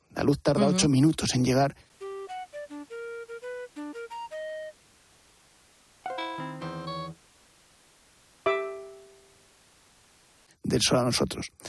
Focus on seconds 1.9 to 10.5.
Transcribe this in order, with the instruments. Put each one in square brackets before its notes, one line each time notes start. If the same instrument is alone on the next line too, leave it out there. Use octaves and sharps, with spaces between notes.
[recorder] G4
F#5
D5
D4
A#4
A#4
B4
D4
A#4
A#5
D#5
[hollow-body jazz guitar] C5 F5 F#5
[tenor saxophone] E4
[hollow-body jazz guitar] D#3 C4
[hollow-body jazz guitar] E2 D#3 E3 [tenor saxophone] C4
[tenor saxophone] C#5
[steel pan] G4 E5 D6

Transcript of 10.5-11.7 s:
del Sol a nosotros.